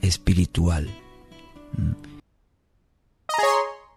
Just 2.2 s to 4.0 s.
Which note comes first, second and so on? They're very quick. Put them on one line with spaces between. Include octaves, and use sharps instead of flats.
D#5 A#5 G#4 C#5 C6